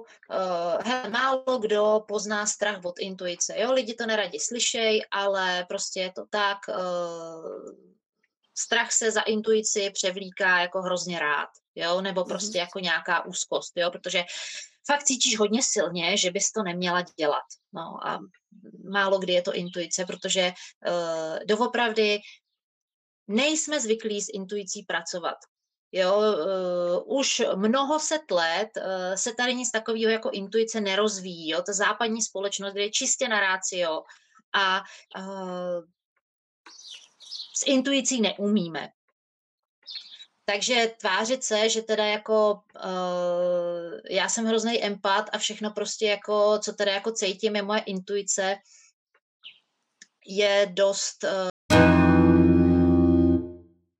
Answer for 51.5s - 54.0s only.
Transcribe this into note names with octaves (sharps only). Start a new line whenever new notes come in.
F2 E3 D#4